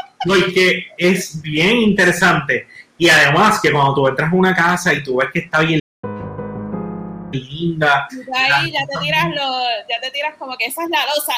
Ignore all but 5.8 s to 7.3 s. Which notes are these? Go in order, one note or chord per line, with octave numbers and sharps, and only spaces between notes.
G#2 B4
G#1
G#2 B4
G#2
F3 G#4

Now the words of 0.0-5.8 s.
Porque es bien interesante. Y además que cuando tú entras a una casa y tú ves que está bien